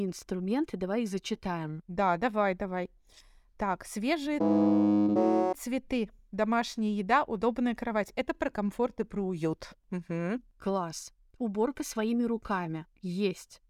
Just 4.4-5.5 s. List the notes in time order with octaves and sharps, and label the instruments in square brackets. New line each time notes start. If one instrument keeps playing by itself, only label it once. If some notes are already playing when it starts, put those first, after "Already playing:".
Already playing: [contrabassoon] G#2 [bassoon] E3
[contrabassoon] G#2
[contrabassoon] A2 [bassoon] F#3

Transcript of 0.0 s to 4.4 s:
инструменты. Давай их зачитаем. Да, давай, давай. Так, свежие